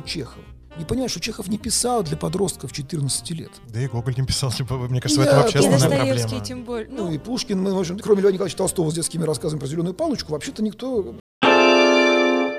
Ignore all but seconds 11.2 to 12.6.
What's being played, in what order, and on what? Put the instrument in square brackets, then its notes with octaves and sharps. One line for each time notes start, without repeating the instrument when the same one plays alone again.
[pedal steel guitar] C4 F4 E5 [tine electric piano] G#4 A4 C5 [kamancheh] D5 D6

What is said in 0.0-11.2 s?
Чехова? Не понимаешь, что Чехов не писал для подростков 14 лет. Да и Гоголь не писал, типа, мне кажется, Я- это вообще основная проблема. тем более. Ну, Ну, и Пушкин, мы можем, кроме Льва Николаевича Толстого с детскими рассказами про зеленую палочку, вообще-то никто... то